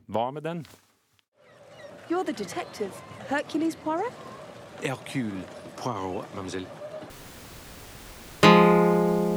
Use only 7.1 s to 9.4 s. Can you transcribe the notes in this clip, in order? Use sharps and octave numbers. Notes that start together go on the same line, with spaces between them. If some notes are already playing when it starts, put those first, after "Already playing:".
F3 G#3